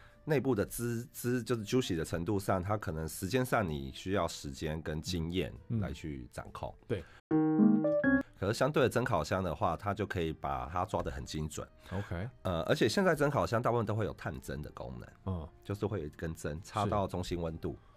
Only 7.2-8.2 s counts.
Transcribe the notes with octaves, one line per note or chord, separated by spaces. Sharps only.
D#3
G#3 A#3
D5
C2 C4 C#4 G#6